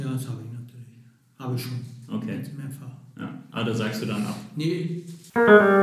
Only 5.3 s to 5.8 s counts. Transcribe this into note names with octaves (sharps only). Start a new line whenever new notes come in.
A#3
G#3
G3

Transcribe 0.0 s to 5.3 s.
Ja, das habe ich natürlich. Habe ich schon. Okay. Jetzt mehrfach. Ja. Aber da sagst du dann ab. Nee,